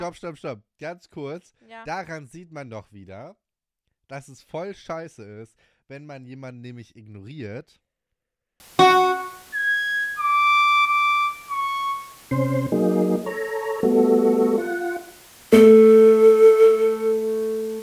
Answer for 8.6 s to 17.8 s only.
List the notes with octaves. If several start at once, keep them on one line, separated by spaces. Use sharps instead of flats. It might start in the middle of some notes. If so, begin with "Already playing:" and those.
F#4
G#6
D6
D6
C#6
C3 C#4 C5 C6
F#3 A#3 D#4 G#4
A4 C#5 A#5
G3 A3 B3 F#4 A4
F4 F#5
A3 A4